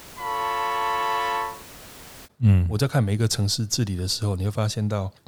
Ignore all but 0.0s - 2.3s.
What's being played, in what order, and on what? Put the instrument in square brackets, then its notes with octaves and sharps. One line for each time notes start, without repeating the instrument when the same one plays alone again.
[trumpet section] F4 A4 C#5 A5 B5 C#6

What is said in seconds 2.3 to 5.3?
嗯，我在看每一个城市治理的时候，你会发现到，